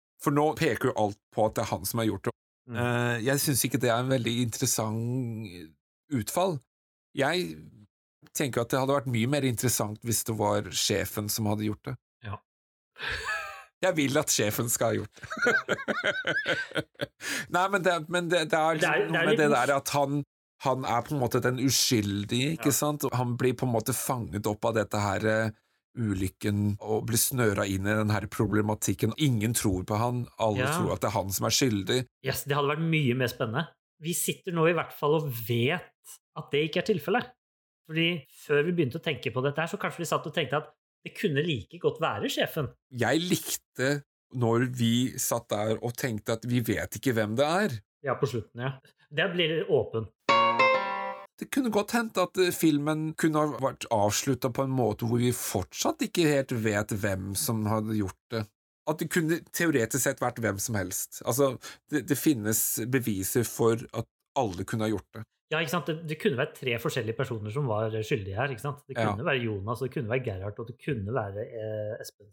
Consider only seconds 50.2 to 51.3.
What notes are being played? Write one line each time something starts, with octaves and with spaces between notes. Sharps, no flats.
A#2 C#5
C5
G3